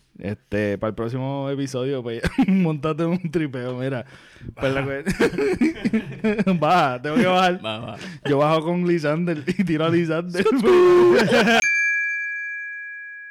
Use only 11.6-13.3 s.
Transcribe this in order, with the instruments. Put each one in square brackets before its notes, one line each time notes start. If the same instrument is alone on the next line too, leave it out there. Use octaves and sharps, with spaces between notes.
[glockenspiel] G#6 D7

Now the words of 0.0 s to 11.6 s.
Este, para el próximo episodio, pues, montate un tripeo, mira. Pues la cue- Baja, tengo que bajar. Va, va. Yo bajo con Lisander y tiro a Lisander.